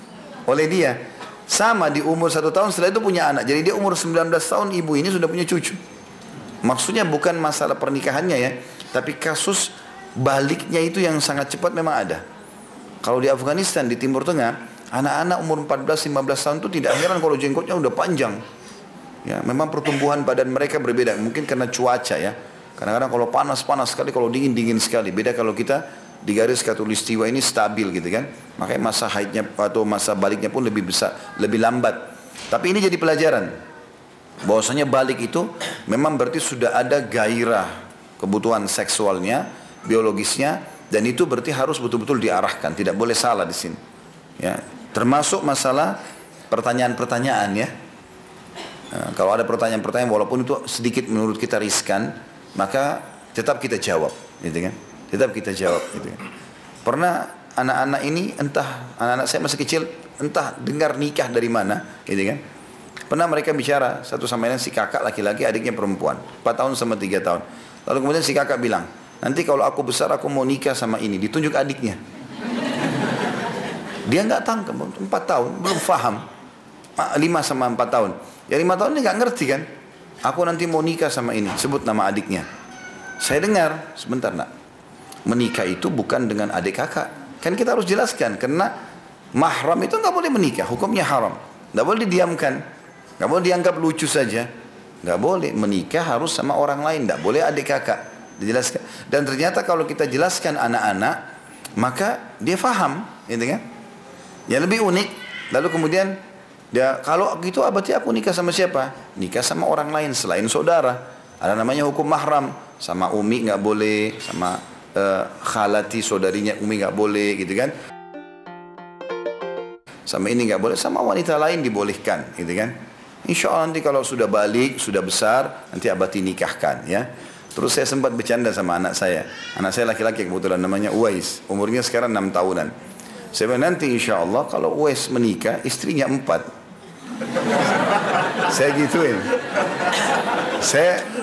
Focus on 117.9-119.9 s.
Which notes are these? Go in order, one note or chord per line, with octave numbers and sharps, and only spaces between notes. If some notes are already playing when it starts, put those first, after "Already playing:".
Already playing: F3 G4
D4
F3
F3
C5
F3 F4 A#4
A#4 D5
F3 G4 C5
F4 A#4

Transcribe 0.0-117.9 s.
oleh dia. Sama di umur satu tahun setelah itu punya anak. Jadi dia umur 19 tahun ibu ini sudah punya cucu. Maksudnya bukan masalah pernikahannya ya. Tapi kasus baliknya itu yang sangat cepat memang ada. Kalau di Afghanistan, di Timur Tengah, anak-anak umur 14-15 tahun itu tidak heran kalau jenggotnya udah panjang. Ya, memang pertumbuhan badan mereka berbeda, mungkin karena cuaca ya. Kadang-kadang kalau panas-panas sekali, kalau dingin-dingin sekali. Beda kalau kita di garis katulistiwa ini stabil gitu kan. Makanya masa haidnya atau masa baliknya pun lebih besar, lebih lambat. Tapi ini jadi pelajaran. Bahwasanya balik itu memang berarti sudah ada gairah kebutuhan seksualnya biologisnya dan itu berarti harus betul-betul diarahkan, tidak boleh salah di sini. Ya, termasuk masalah pertanyaan-pertanyaan ya. Nah, kalau ada pertanyaan-pertanyaan walaupun itu sedikit menurut kita riskan, maka tetap kita jawab, gitu kan? Tetap kita jawab, gitu kan? Pernah anak-anak ini entah anak-anak saya masih kecil entah dengar nikah dari mana, gitu kan? Pernah mereka bicara satu sama lain si kakak laki-laki adiknya perempuan, 4 tahun sama 3 tahun. Lalu kemudian si kakak bilang, Nanti kalau aku besar aku mau nikah sama ini, ditunjuk adiknya. Dia nggak tangkap, empat tahun, belum faham. Lima sama empat tahun. Ya lima tahun ini nggak ngerti kan? Aku nanti mau nikah sama ini, sebut nama adiknya. Saya dengar, sebentar nak. Menikah itu bukan dengan adik kakak. Kan kita harus jelaskan, karena mahram itu nggak boleh menikah, hukumnya haram. Nggak boleh didiamkan, nggak boleh dianggap lucu saja. Nggak boleh menikah harus sama orang lain, nggak boleh adik kakak. Dijelaskan. Dan ternyata kalau kita jelaskan anak-anak, maka dia faham, gitu kan? Yang lebih unik, lalu kemudian dia kalau gitu berarti aku nikah sama siapa? Nikah sama orang lain selain saudara. Ada namanya hukum mahram. Sama umi nggak boleh, sama uh, khalati saudarinya umi nggak boleh, gitu kan?